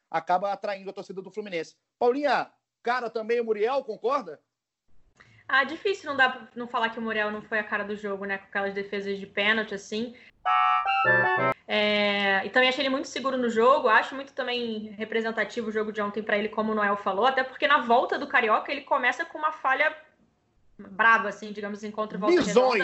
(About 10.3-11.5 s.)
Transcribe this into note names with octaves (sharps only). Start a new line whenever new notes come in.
F#5 G#5 A#5 C#6 D6 E6
G5 E6 F6
F2 B2 G3 G4 A5
F#4 A5
E2 C3 F#3 C4